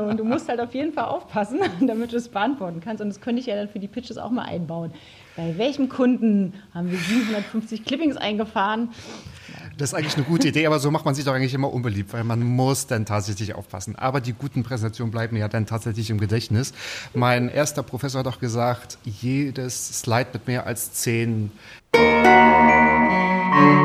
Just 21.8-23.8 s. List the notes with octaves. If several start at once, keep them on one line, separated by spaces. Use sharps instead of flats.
D#2 A#4 C#7
F#4 A#5 B6 C#7
B6 D7
F#3
D3 F#3 C6 C#6 A#6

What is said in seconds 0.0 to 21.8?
Und du musst halt auf jeden Fall aufpassen, damit du es beantworten kannst. Und das könnte ich ja dann für die Pitches auch mal einbauen bei welchem Kunden haben wir 750 Clippings eingefahren? Das ist eigentlich eine gute Idee, aber so macht man sich doch eigentlich immer unbeliebt, weil man muss dann tatsächlich aufpassen. Aber die guten Präsentationen bleiben ja dann tatsächlich im Gedächtnis. Mein erster Professor hat doch gesagt, jedes Slide mit mehr als zehn